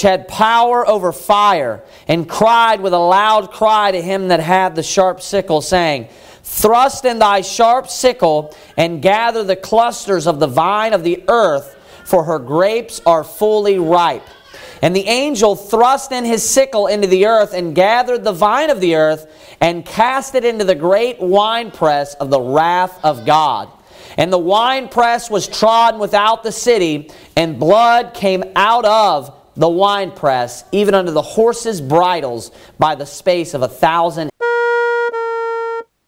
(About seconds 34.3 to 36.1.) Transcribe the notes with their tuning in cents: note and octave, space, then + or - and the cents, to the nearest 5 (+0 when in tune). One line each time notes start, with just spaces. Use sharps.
A#4 +30
A#4 -30